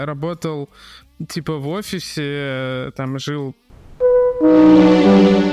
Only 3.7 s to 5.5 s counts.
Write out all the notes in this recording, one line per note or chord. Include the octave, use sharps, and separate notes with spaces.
B4
F#3 D4 D#4 B4
G3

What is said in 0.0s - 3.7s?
работал, типа, в офисе, там жил,